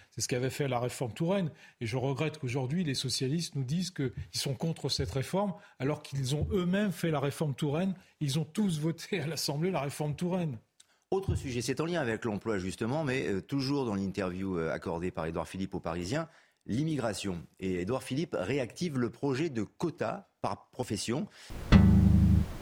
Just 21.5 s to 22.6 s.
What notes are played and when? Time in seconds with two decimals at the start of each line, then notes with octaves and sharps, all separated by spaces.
21.72 D#2 G#2 F#3 G3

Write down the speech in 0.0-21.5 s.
C'est ce qu'avait fait la réforme Touraine. Et je regrette qu'aujourd'hui, les socialistes nous disent qu'ils sont contre cette réforme, alors qu'ils ont eux-mêmes fait la réforme Touraine. Ils ont tous voté à l'Assemblée la réforme Touraine. Autre sujet, c'est en lien avec l'emploi justement, mais euh, toujours dans l'interview euh, accordée par Édouard Philippe aux Parisiens, l'immigration. Et Édouard Philippe réactive le projet de quota par profession.